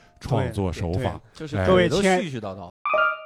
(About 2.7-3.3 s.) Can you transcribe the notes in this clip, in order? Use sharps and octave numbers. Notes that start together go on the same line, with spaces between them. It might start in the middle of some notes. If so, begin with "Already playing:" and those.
D#5 D6 D#6 F6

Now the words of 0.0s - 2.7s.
创作手法。就是哎各位亲爱絮絮叨叨。